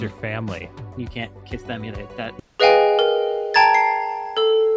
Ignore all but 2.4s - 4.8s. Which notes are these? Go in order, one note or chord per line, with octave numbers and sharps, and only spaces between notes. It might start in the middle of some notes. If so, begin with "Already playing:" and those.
G#4 B4 D#5 F5 G5 G#5
A#4
G5 A5 A#5 G#6 A6
C7
A4 E6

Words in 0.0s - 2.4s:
Um, your family? You can't kiss them either. That